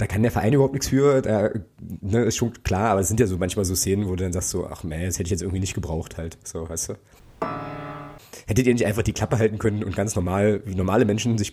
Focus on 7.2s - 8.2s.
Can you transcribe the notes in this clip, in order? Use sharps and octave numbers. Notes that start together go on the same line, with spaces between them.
A1 D3 G#3 E6